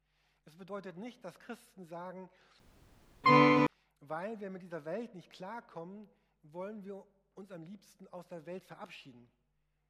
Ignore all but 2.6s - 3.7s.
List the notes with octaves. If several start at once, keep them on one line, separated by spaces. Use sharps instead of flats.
D3 B3 B4 C6